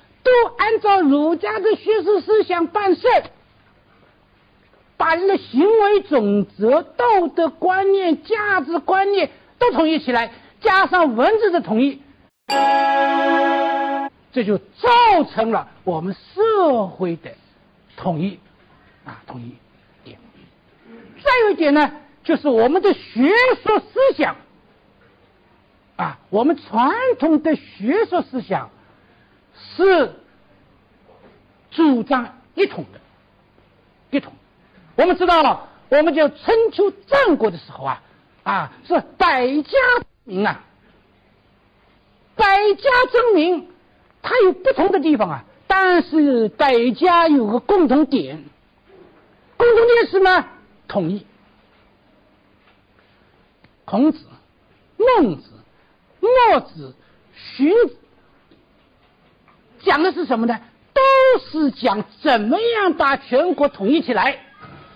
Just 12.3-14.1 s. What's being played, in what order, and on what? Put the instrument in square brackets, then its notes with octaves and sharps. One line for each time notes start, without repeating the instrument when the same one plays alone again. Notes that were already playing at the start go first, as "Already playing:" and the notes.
[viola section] C#4 E4 [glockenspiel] G#5 F7